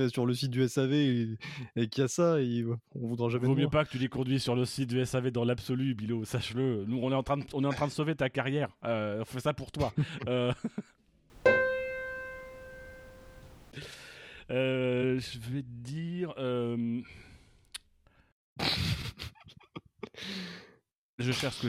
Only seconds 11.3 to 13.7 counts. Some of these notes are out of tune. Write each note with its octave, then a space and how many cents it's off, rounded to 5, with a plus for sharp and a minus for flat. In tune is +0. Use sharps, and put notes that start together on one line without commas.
C5 -15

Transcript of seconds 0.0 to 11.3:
sur le site du SAV et, et qu'il y a ça, et on voudra jamais Vaut mieux moi. pas que tu les conduis sur le site du SAV dans l'absolu, Bilo, sache-le. Nous, on est, en train de, on est en train de sauver ta carrière. Euh, on fait ça pour toi. Euh,